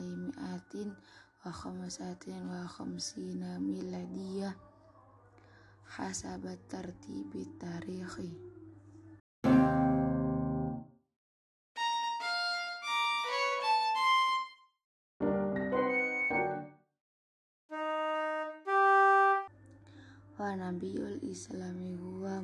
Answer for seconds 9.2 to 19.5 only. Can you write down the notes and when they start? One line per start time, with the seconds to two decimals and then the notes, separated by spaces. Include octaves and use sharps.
9.44 D#2 C3 C4
11.76 A#5
12.20 F5
12.83 A#5 D6
13.26 B4 C#5
13.61 A5
13.95 C6
15.20 D#2 D3 G3 D4 A#4
15.52 C2 A#6
15.72 C4 D#4 B4 F#5 C6
15.87 C#7
16.30 D3 F#3 A#3 D4 G5
17.71 D#4
18.67 G4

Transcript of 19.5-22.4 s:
wa nabiyul islami huwa